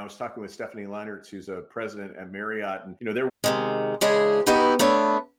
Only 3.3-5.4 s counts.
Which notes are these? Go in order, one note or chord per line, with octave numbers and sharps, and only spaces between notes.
C3 D#3 G#3
C#3 E3 G#3 D4 G#4
B3 D#4 E4 F#4 G4 B4
A3 B3 D4 C#5 E5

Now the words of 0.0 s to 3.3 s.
I was talking with Stephanie Linnartz, who's a president at Marriott and, you know, they're